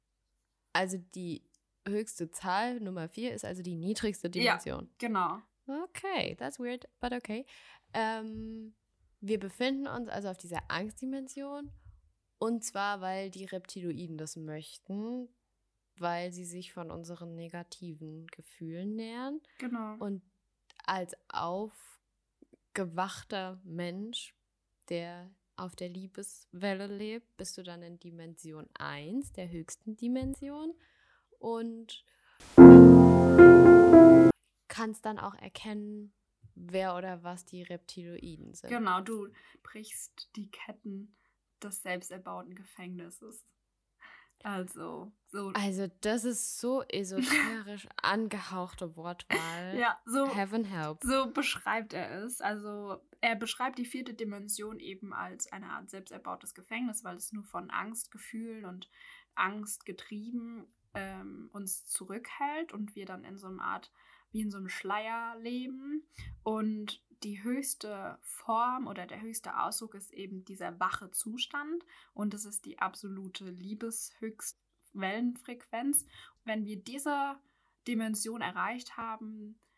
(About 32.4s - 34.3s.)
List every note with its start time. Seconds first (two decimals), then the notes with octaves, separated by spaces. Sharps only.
32.58 F2 C3 F3 A#3 F4
33.38 F4
33.65 F4
33.93 E4